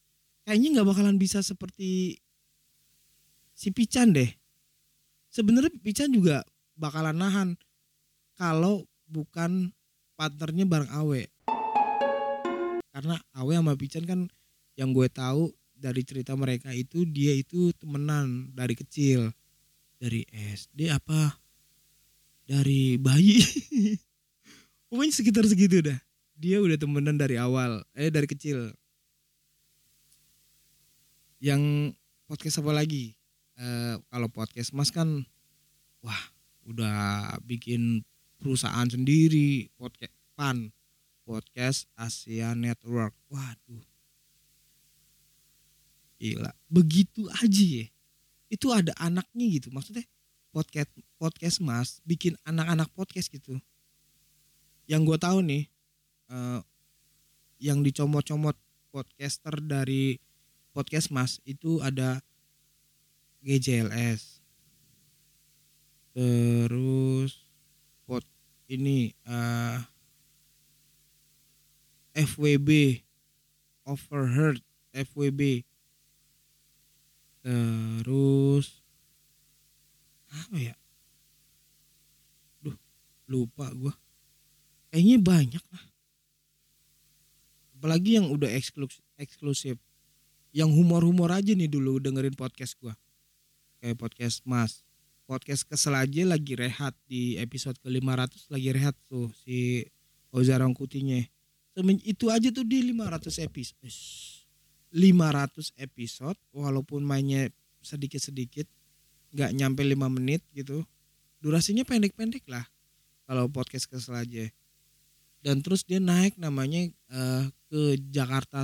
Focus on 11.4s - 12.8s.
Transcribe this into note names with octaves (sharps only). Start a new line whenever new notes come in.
A5
G#5
C#5
F4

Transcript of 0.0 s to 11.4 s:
kayaknya nggak bakalan bisa seperti si Pican deh. Sebenarnya Pican juga bakalan nahan kalau bukan partnernya bareng Awe.